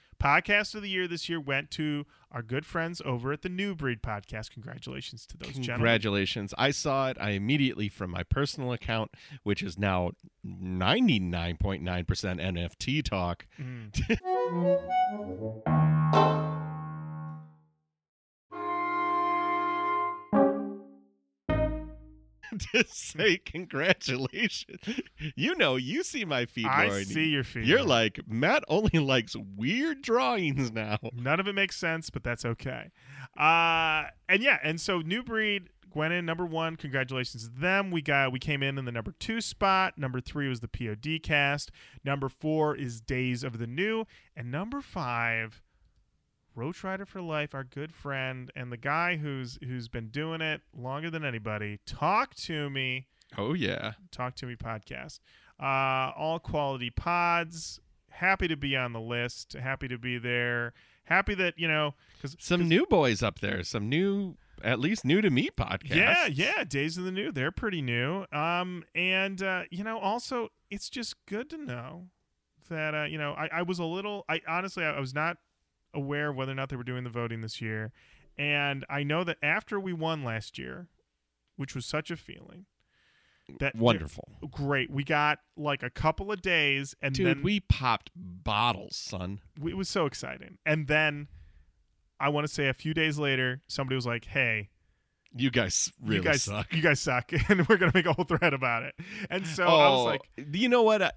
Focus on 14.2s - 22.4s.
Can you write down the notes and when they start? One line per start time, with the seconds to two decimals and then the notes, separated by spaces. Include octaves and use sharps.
14.21 F#4
14.35 B4
14.48 F3
14.63 C#5
14.76 D#2
14.89 F#5
15.08 G#3
15.21 F#2
15.34 A2
15.66 D#2
16.13 D#3 C4 A4
18.52 G#2 F4 C6
20.33 G#3 C#4 G4
21.49 A1 D#4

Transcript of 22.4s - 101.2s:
to say congratulations. You know, you see my feed, I Lorin. see your feed. You're like, Matt only likes weird drawings now. None of it makes sense, but that's okay. Uh, and yeah, and so New Breed went in number one. Congratulations to them. We got we came in in the number two spot. Number three was the POD cast. Number four is Days of the New, and number five, Roach Rider for Life, our good friend and the guy who's who's been doing it longer than anybody. Talk to me. Oh, yeah. Talk to Me podcast. Uh, all quality pods. Happy to be on the list. Happy to be there. Happy that you know because Some new boys up there. Some new, at least new to me podcast. yeah, yeah, Days of the New. They're pretty new. Um, and uh, you know, also it's just good to know that uh, you know I, I was a little. I honestly I, I was not aware of whether or not they were doing the voting this year, and I know that after we won last year, which was such a feeling. That Wonderful. great. We got like a couple of days, and Dude, then we popped bottles, son. it was so exciting. And then I want to say a few days later, somebody was like, "Hey, You guys really you guys suck. You guys suck, and we're gonna make a whole thread about it. And so oh, I was like, you know what?